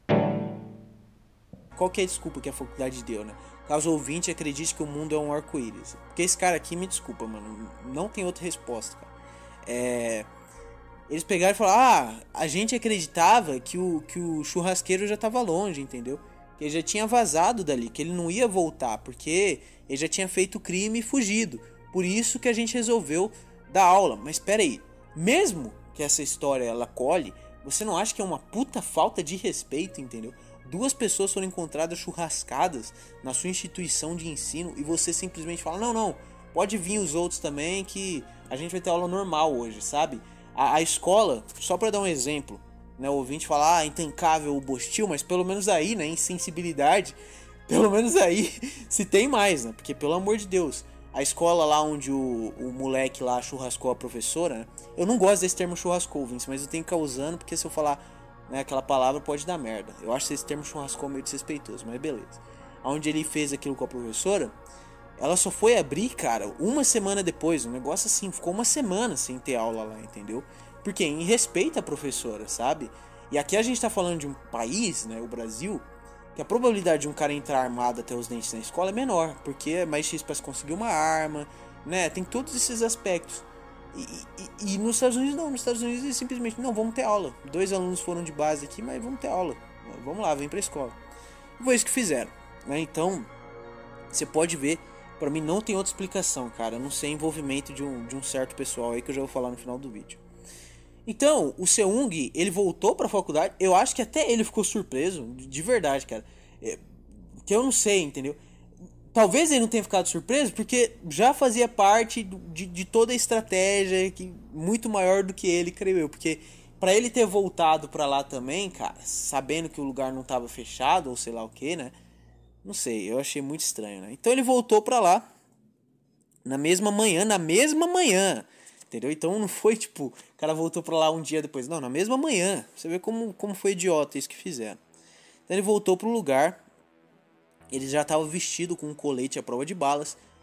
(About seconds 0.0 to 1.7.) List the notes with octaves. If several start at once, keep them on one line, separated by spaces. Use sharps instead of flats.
A2 D3 E3 F#3 G3 A3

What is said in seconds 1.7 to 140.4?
Qual que é a desculpa que a faculdade deu, né? Caso ouvinte acredite que o mundo é um arco-íris. Porque esse cara aqui, me desculpa, mano. Não tem outra resposta, cara. É, eles pegaram e falaram: Ah, a gente acreditava que o, que o churrasqueiro já tava longe, entendeu? Que ele já tinha vazado dali, que ele não ia voltar, porque ele já tinha feito crime e fugido. Por isso que a gente resolveu dar aula. Mas espera aí, mesmo que essa história ela colhe, você não acha que é uma puta falta de respeito, entendeu? Duas pessoas foram encontradas churrascadas na sua instituição de ensino e você simplesmente fala: "Não, não, pode vir os outros também que a gente vai ter aula normal hoje", sabe? A, a escola, só para dar um exemplo, né, o ouvinte fala: "Ah, intancável o Bostil", mas pelo menos aí, né, insensibilidade, pelo menos aí se tem mais, né? Porque pelo amor de Deus, a escola lá onde o, o moleque lá churrascou a professora, né? Eu não gosto desse termo churrascou, Vince, mas eu tenho que ficar usando porque se eu falar né, aquela palavra pode dar merda. Eu acho esse termo churrascou meio desrespeitoso, mas beleza. Onde ele fez aquilo com a professora, ela só foi abrir, cara, uma semana depois. Um negócio assim, ficou uma semana sem ter aula lá, entendeu? Porque em respeito à professora, sabe? E aqui a gente tá falando de um país, né, o Brasil, que a probabilidade de um cara entrar armado até os dentes na escola é menor, porque é mais X para conseguir uma arma, né? Tem todos esses aspectos. E, e, e, nos Estados Unidos não, nos Estados Unidos eles simplesmente não, vamos ter aula. Dois alunos foram de base aqui, mas vamos ter aula. Vamos lá, vem pra escola. Foi isso que fizeram. Né? Então, você pode ver, para mim não tem outra explicação, cara. Eu não sei envolvimento de um, de um certo pessoal aí que eu já vou falar no final do vídeo. Então, o Seung, ele voltou pra faculdade. Eu acho que até ele ficou surpreso, de verdade, cara. É, que eu não sei, entendeu? Talvez ele não tenha ficado surpreso, porque já fazia parte de, de toda a estratégia que muito maior do que ele, creio eu. Porque para ele ter voltado para lá também, cara, sabendo que o lugar não tava fechado ou sei lá o que, né? Não sei, eu achei muito estranho, né? Então ele voltou para lá na mesma manhã, na mesma manhã. Entendeu? Então não foi tipo, o cara voltou para lá um dia depois. Não, na mesma manhã. Você vê como, como foi idiota isso que fizeram. Então ele voltou pro lugar ele já estava vestido com um colete à prova de balas.